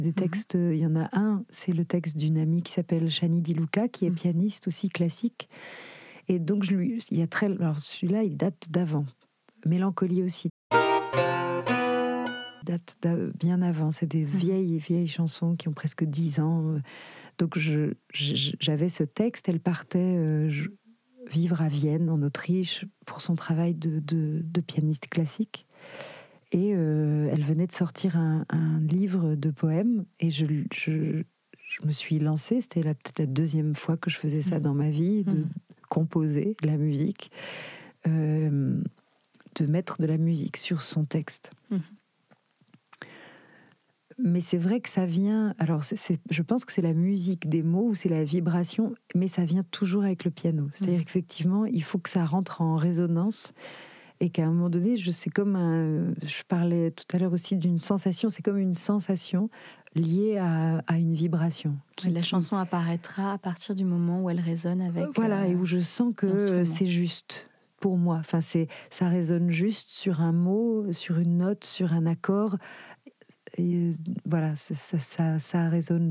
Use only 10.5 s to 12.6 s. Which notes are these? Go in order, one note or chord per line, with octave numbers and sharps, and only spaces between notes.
D#4 E4 G4 A#4
C3 F3
E3 B3 B4
F#5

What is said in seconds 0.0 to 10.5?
des textes. euh, Il y en a un, c'est le texte d'une amie qui s'appelle Shani Di Luca, qui est Mhm. pianiste aussi classique. Et donc, je lui, il y a très. Alors, celui-là, il date d'avant. Mélancolie aussi